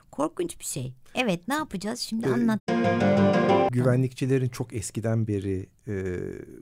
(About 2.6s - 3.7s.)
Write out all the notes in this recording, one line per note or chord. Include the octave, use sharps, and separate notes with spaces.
F3 A#3
F3 A#3
D3 G3
D3 G3
F3 A#3
G3 C4